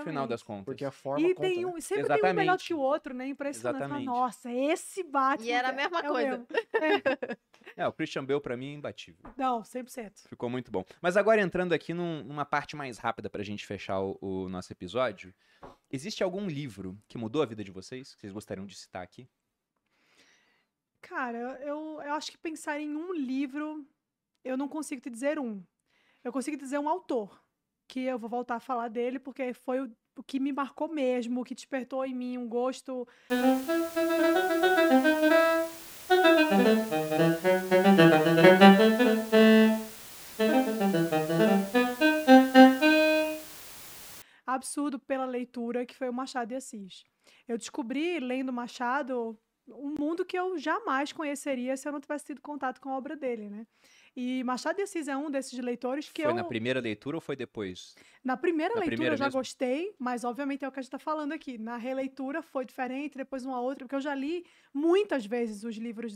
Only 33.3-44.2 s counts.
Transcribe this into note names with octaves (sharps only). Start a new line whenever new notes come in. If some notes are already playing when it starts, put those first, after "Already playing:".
B3
C4
E4
E4
E4
D#4
E4
F#4
E4
F#4
E4
C4
D#4
D#4
E4
F#4
E4
D#4
G3
B3
A3
D#3
D#3
E3
F#3
F#3
G3
E3
D#3
E3
E3
F#3
G3
A3
B3
A3
A3
A3
D#4
C4
A3
G3
E3
D#3
E3
A3
G3
B3
D#4
C4
C4
D#4